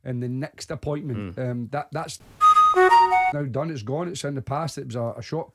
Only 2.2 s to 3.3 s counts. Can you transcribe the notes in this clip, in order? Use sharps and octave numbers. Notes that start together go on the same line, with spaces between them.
D#6
D#6
F#4
A#5
F#5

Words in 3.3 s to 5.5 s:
now done. It's gone. It's in the past. It was a, a short